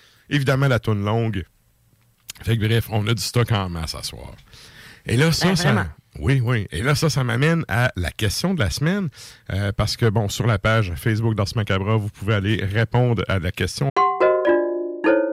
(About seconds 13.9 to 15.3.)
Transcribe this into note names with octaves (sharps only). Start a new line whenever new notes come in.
G4 F#5 C6
F#4 A#4 C5 D#5
D4 F4 D5
D#4 E4 A4 C5 C#5